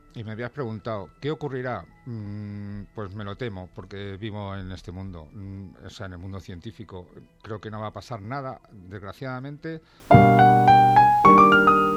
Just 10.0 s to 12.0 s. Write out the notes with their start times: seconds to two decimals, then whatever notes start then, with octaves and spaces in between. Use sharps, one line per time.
10.10 B2 G3 A#3 D4 F5
10.39 F#5
10.68 G5
10.96 G#5
11.24 D#3 G3 A#3 D4 C#6
11.38 D6
11.52 F6
11.67 D#6